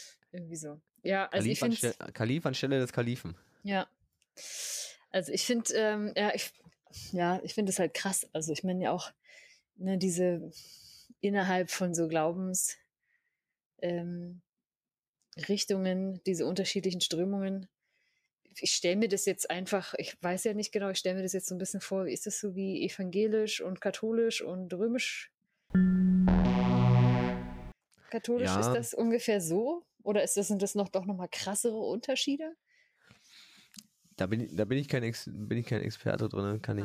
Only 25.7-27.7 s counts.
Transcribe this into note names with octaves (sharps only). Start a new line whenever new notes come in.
F#3
E1
B2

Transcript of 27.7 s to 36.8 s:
katholisch? Ja. Ist das ungefähr so? Oder ist das, sind das noch doch nochmal krassere Unterschiede? Da bin ich, da bin ich kein, Ex, bin ich kein Experte drin, kann ich